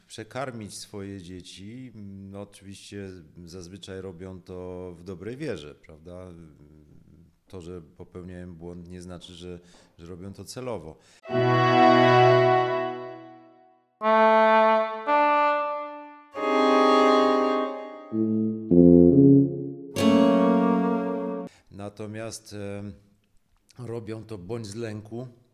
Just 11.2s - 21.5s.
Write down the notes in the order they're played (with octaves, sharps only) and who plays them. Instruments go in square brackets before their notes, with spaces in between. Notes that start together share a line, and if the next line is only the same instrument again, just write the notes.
[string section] B2 E4 F#4 E5
[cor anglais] A3
D4
[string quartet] C4 D4 D#4 G4 G#4 C#5
[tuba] A2
F2
C#3
[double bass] F#3 A#3 [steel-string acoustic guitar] A3 C#4 C#5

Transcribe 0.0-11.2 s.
przekarmić swoje dzieci, no oczywiście zazwyczaj robią to w dobrej wierze, prawda? To, że popełniają błąd nie znaczy, że, że robią to celowo.